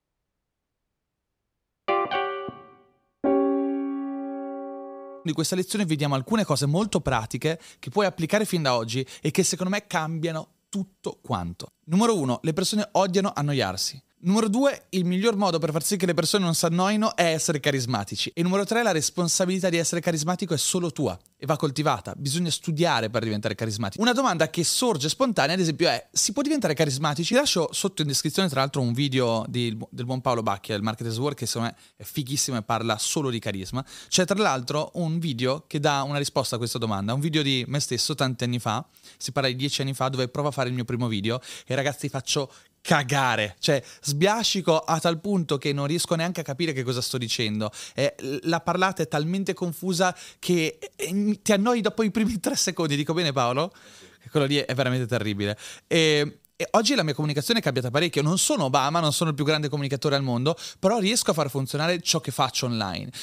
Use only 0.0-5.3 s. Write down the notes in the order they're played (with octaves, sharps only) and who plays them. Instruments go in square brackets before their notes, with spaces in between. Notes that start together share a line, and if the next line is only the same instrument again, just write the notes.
[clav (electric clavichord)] F4 G4 D5
G4 C#5 F#5 G5
[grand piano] C#4 G4 C#5